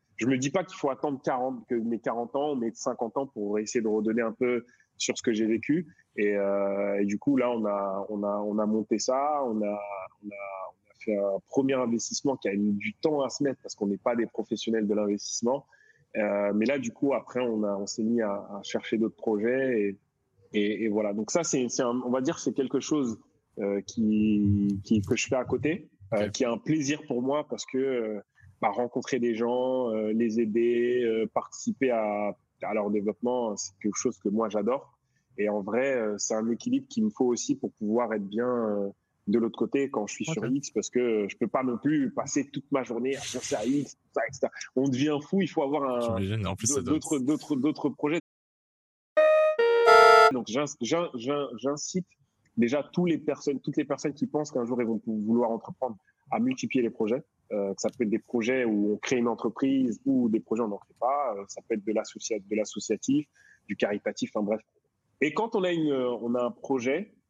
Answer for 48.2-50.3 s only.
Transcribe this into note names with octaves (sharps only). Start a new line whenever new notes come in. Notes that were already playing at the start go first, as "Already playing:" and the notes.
D#5
A#4
A4 E5 F5